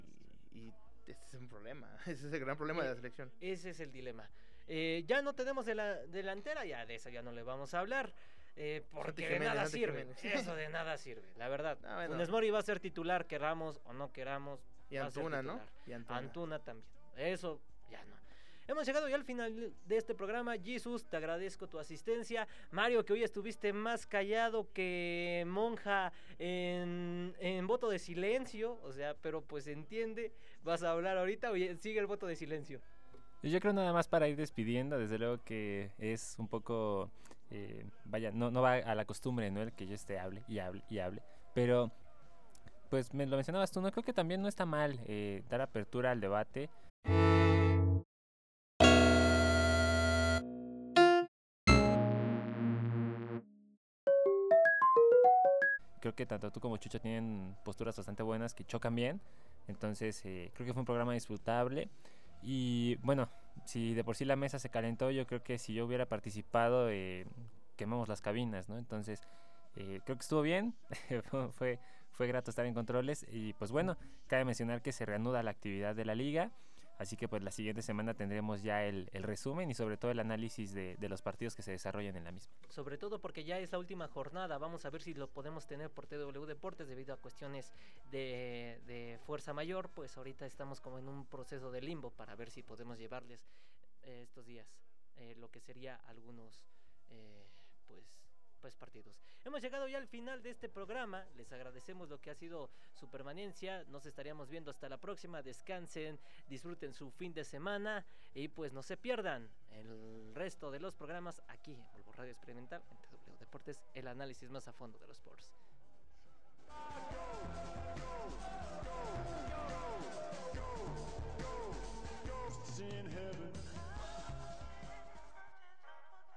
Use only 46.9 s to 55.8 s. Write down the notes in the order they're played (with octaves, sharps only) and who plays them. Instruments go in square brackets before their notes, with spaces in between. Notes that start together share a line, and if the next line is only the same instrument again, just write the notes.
[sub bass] F#2 [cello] E3 A4
[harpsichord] B1 C#5 [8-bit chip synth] E2 E5 F6
[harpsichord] F4
[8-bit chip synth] B1 E6 C7 [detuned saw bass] A#2 [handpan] G#3 C#4
[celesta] C#5
G4
E5
G#6
C6
A#4
B4
F#5
C#5
G#6